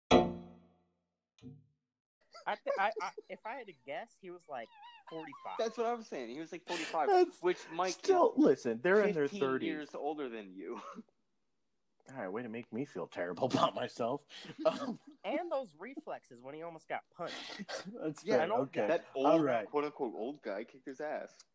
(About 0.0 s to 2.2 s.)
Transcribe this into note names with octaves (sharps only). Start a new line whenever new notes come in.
F2 A#3 D4 E5 C#6